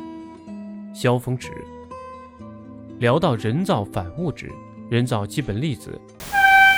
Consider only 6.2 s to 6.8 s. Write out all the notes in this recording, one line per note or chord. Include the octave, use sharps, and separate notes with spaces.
G5